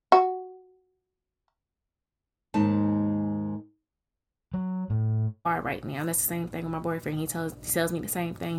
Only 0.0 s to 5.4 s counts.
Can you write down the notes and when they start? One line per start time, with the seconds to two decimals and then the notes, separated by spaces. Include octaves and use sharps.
0.12 F#4
2.54 D#2 G#2 G#3 D#4 A5
4.54 F#3
4.90 A2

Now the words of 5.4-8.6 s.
are right now. That's the same thing with my boyfriend. He tells he tells me the same thing.